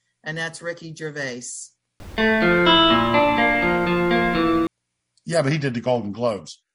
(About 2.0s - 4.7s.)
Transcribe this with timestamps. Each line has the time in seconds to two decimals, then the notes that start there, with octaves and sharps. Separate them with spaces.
2.18 A3
2.42 F3
2.66 E4
2.90 A#2
3.14 D4
3.38 A#3
3.62 F3
3.87 F3
4.11 A#3
4.35 E3